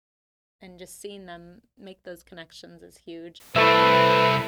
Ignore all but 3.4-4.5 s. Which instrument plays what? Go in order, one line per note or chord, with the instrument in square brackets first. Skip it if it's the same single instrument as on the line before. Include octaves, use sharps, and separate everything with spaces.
[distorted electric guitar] C2 C4 [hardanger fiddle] E4 A5 [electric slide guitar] A4 E5 [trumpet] B4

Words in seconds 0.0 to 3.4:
and just seeing them make those connections is huge.